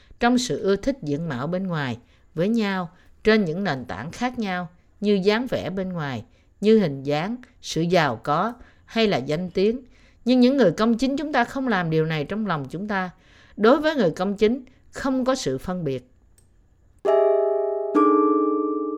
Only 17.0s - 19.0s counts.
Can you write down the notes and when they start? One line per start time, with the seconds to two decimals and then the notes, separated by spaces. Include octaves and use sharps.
17.05 G4 G#4 D#5 E5 G#5
17.95 D4 D#4 G#4 A4 D6